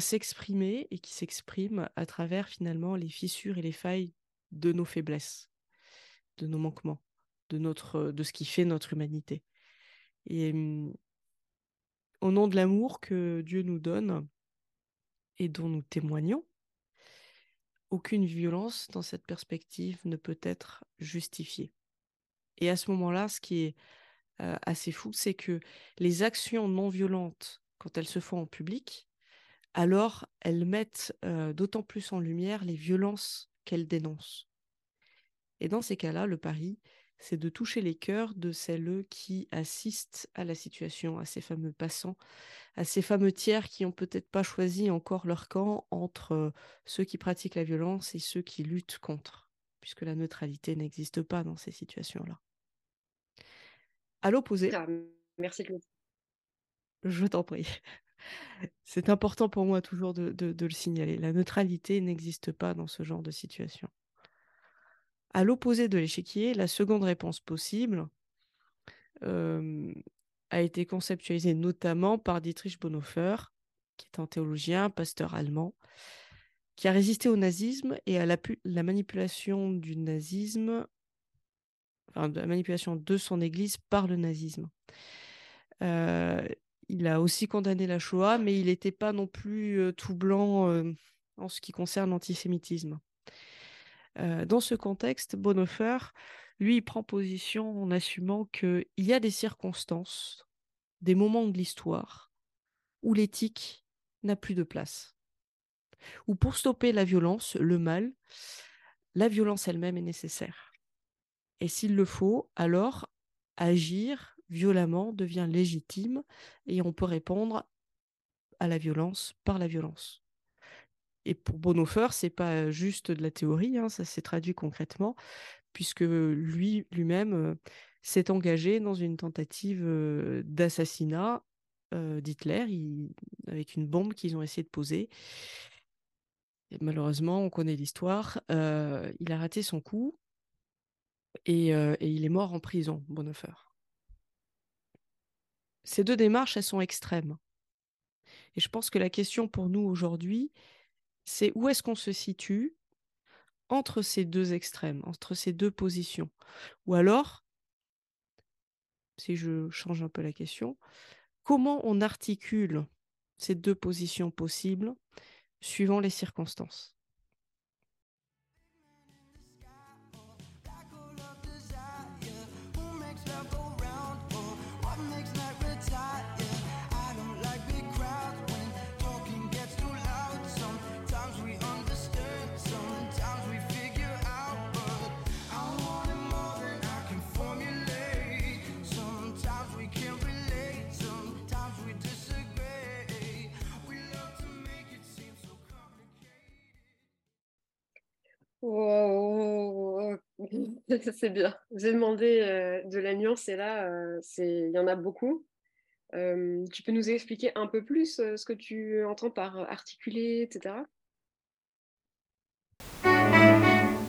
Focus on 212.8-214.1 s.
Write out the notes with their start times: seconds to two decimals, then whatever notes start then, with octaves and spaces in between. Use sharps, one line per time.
213.04 A2 G#3 D4 F#4
213.33 E4
213.62 F#4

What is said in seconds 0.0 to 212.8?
s'exprimer et qui s'exprime à travers finalement les fissures et les failles de nos faiblesses, de nos manquements, de, notre, de ce qui fait notre humanité. Et hum, au nom de l'amour que Dieu nous donne et dont nous témoignons, aucune violence dans cette perspective ne peut être justifiée. Et à ce moment-là, ce qui est euh, assez fou, c'est que les actions non violentes quand elles se font en public, alors elles mettent euh, d'autant plus en lumière les violences qu'elles dénoncent. Et dans ces cas-là, le pari, c'est de toucher les cœurs de celles qui assistent à la situation, à ces fameux passants, à ces fameux tiers qui n'ont peut-être pas choisi encore leur camp entre euh, ceux qui pratiquent la violence et ceux qui luttent contre, puisque la neutralité n'existe pas dans ces situations-là. À l'opposé. Ah, merci Claude. Je t'en prie. C'est important pour moi toujours de, le signaler. La neutralité n'existe pas dans ce genre de situation. À l'opposé de l'échiquier, la seconde réponse possible euh, a été conceptualisée notamment par Dietrich Bonhoeffer, qui est un théologien, pasteur allemand, qui a résisté au nazisme et à la, manipulation du nazisme, enfin, de la manipulation de son Église par le nazisme. Euh, il a aussi condamné la Shoah, mais il n'était pas non plus euh, tout blanc en ce qui concerne l'antisémitisme. Euh, dans ce contexte, Bonhoeffer, lui, prend position en assumant qu'il y a des circonstances, des moments de l'histoire où l'éthique n'a plus de place. Où pour stopper la violence, le mal, la violence elle-même est nécessaire. Et s'il le faut, alors agir violemment devient légitime et on peut répondre à la violence par la violence. Et pour Bonhoeffer, c'est pas juste de la théorie, hein, ça s'est traduit concrètement, puisque lui lui-même euh, s'est engagé dans une tentative euh, d'assassinat euh, d'Hitler avec une bombe qu'ils ont essayé de poser. Et malheureusement, on connaît l'histoire. il a raté son coup et, et il est mort en prison, Bonhoeffer ces deux démarches, elles sont extrêmes. Et je pense que la question pour nous aujourd'hui, c'est où est-ce qu'on se situe entre ces deux extrêmes, entre ces deux positions. Ou alors, si je change un peu la question, comment on articule ces deux positions possibles suivant les circonstances? c'est bien. J'ai demandé euh, de la nuance et là, euh, il y en a beaucoup. Euh, tu peux nous expliquer un peu plus ce que tu entends par articuler, etc.